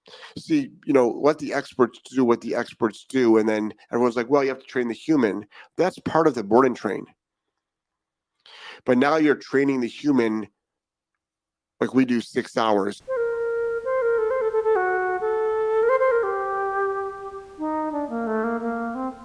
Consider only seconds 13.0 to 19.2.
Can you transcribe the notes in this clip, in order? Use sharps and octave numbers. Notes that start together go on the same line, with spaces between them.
C5
A#4
C5
A#4
A4
C5
A4
A4
A4
F#4
A4
A#4
C5
C5
A#4
G4
D#4
D4
A#3
A3
A#3
A#3
C4